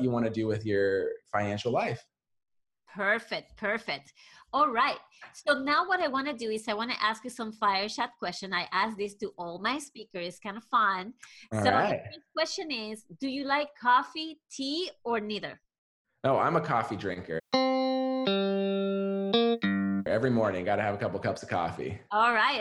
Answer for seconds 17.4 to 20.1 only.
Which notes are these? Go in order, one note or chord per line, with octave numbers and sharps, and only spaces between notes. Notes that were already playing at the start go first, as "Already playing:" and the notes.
C4
G3
A#3
G2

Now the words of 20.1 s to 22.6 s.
Every morning got to have a couple cups of coffee. All right